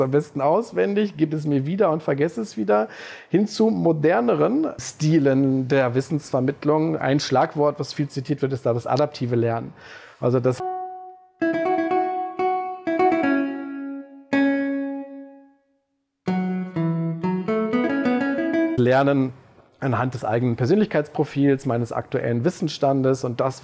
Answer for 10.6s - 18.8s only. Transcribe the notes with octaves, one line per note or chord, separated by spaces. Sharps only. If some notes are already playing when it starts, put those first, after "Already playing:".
Already playing: F#4
E4
E4
F#4
E4
F#4
F#4
E4
F#4
E4
C#4
C#4
F#3
E3
F#3
A3
B3
E4
C#4
B3
C#4
E4
E4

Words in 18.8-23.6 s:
Lernen anhand des eigenen Persönlichkeitsprofils, meines aktuellen Wissensstandes und das,